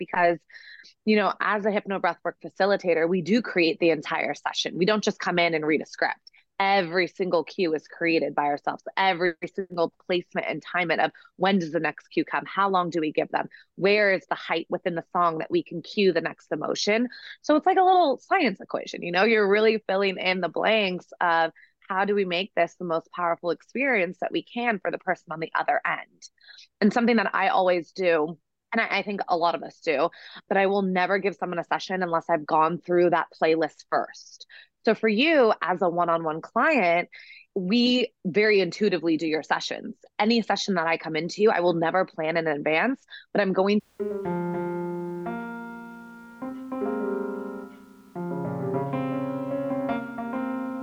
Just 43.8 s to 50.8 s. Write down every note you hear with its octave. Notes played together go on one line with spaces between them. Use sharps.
G#3
G3
F3
F3
A#3
C4
C4
G#3
A#3
G3
F3
C#3
A#2
C3
C#3
C4
C#4
C#4
C4
A#3
A#3
C4